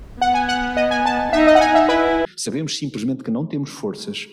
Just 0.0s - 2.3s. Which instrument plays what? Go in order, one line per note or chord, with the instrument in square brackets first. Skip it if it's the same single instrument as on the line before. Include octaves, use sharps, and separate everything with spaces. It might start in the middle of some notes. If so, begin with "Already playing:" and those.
[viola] B3 [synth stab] F#5
[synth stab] G#5
F#5
D#5
G#5
A5
[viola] D#4 [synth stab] E5
[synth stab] D#5
F#5
[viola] D#4 [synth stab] G#5
[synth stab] E5
[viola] E4 [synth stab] B4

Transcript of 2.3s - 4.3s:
Sabemos simplesmente que não temos forças